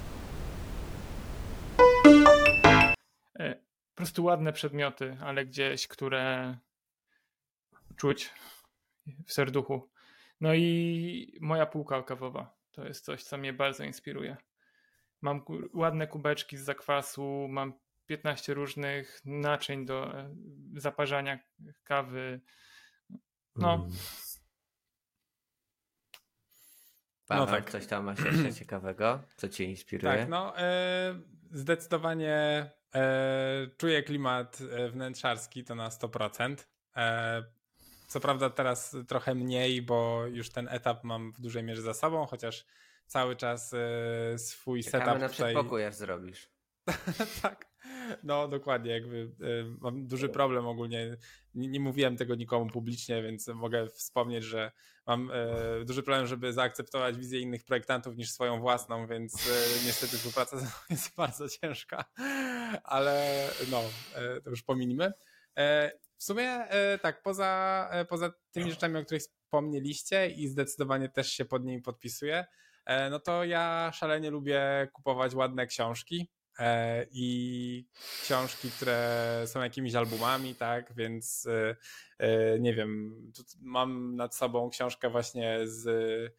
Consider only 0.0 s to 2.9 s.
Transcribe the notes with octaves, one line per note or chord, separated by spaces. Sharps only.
B4
D4
D5
E7
G#1
E7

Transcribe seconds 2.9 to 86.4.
e, po prostu ładne przedmioty, ale gdzieś, które czuć w serduchu. No i moja półka kawowa to jest coś, co mnie bardzo inspiruje. Mam ładne kubeczki z zakwasu, mam 15 różnych naczyń do e, zaparzania kawy. No, mm. Paweł, no tak. coś tam masz jeszcze ciekawego? Co cię inspiruje? Tak, no e, zdecydowanie e, czuję klimat e, wnętrzarski to na 100%. E, co prawda teraz trochę mniej, bo już ten etap mam w dużej mierze za sobą, chociaż cały czas e, swój Czekamy setup na tutaj... przedpokój, jak zrobisz. tak. No dokładnie, jakby y, mam duży problem ogólnie. Nie, nie, mówiłem tego nikomu publicznie, więc mogę wspomnieć, że mam y, duży problem, żeby zaakceptować wizję innych projektantów niż swoją własną, więc y, niestety współpraca jest bardzo ciężka, ale no, to już pominimy. W sumie tak, poza, poza tymi rzeczami, o których wspomnieliście i zdecydowanie też się pod nimi podpisuję, no to ja szalenie lubię kupować ładne książki. E, i książki, które są jakimiś albumami, tak, więc e, e, nie wiem, mam nad sobą książkę właśnie z